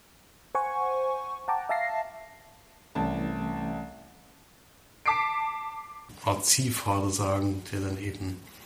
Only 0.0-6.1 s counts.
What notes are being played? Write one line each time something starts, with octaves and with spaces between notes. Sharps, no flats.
C5 F#5 G#5 C#6
F#5 G5 A5 A#5 D6
E5 F5 A5 A#6 C7
C2 E3 A3 C#4 A5
A5 D6 B6 C7 D7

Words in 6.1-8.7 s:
Art Ziehvater sagen, der dann eben